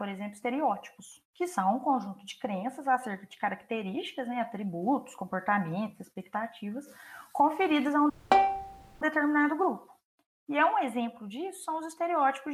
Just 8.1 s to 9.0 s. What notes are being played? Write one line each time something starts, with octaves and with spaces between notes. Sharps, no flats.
G4